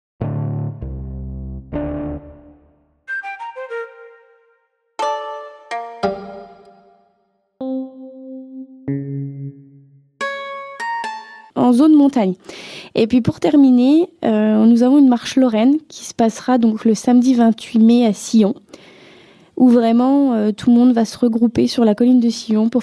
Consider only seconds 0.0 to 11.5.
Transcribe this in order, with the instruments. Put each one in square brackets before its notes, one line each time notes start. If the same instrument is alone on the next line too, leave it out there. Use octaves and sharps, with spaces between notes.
[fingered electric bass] A2 D3
C2
D#1 D2 D4
[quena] G6
G5
A#5
C5
A#4
[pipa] A4 D5
A#3
[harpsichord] G3 F5
[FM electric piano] C4
C#3
[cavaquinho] C#5
A#5
A5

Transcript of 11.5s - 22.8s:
zone montagne. Et puis pour terminer, euh, nous avons une marche Lorraine qui se passera donc le samedi 28 mai à Sillon, où vraiment euh, tout le monde va se regrouper sur la colline de Sillon pour